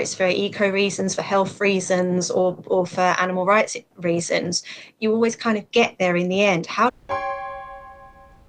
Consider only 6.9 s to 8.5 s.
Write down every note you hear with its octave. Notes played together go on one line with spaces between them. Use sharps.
C#5 G5 C6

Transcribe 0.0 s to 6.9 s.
it's for eco reasons, for health reasons, or, or for animal rights reasons, you always kind of get there in the end. How